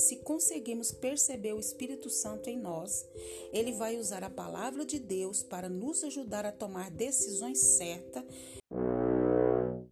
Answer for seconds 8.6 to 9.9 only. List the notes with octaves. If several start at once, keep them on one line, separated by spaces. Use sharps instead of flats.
B1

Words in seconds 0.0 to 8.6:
Se conseguimos perceber o Espírito Santo em nós, ele vai usar a palavra de Deus para nos ajudar a tomar decisões certas